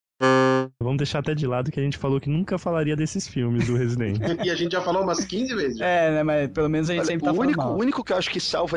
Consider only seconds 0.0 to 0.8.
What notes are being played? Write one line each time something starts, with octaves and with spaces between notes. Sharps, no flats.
C3